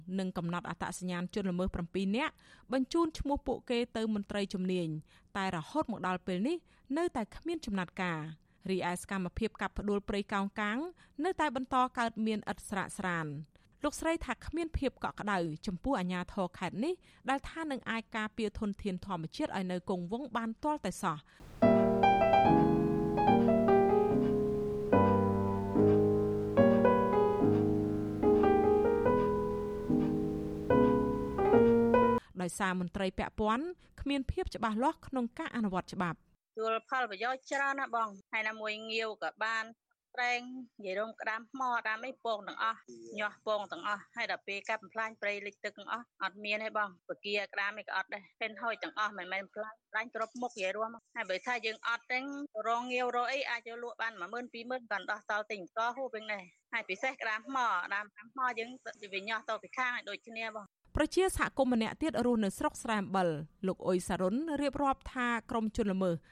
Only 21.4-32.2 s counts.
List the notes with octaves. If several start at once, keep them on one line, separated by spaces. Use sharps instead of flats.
A#2 G3 A#3 E5
G5
E5
G5
D#2 C#3 E3 G#3 G#5
G#5
A#2 G3 A#3 G5
E5
G4
G#4
E2 C#3 G#3
G2 G3 A#3 B4
G#2 D#3 G#3
A#2 G3 A#3 C#5
B4
G#4
G#2 D#3 A#3
D#2 D#3 G#3 G#4
G4
G#4
A#4
E2 B2 G#3 B4
E2 D#3 G#3
C#2 B2 G#3 B4
G4
G#4
A#2 A#3 A#4
B4
A#4